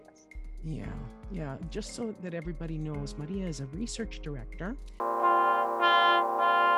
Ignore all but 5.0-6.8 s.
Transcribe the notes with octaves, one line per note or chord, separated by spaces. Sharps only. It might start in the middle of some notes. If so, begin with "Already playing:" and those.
Already playing: A#2 G3 C4
F4
F4
F4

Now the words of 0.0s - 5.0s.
Yes. Yeah, yeah. Just so that everybody knows, Maria is a research director